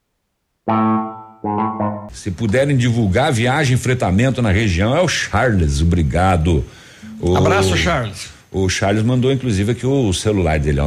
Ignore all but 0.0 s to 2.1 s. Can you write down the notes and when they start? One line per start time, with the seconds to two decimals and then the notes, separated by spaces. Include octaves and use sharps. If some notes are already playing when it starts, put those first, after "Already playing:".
0.68 A2
1.44 G#2
1.58 A2
1.80 G#2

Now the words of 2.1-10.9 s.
Se puderem divulgar viagem, fretamento na região, é o Charles. Obrigado. O- Abraço, Charles. O Charles mandou, inclusive, aqui o celular dele, ó.